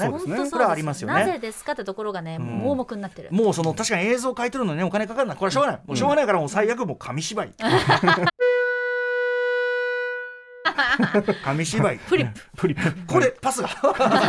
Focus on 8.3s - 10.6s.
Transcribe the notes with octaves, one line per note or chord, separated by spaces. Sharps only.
B4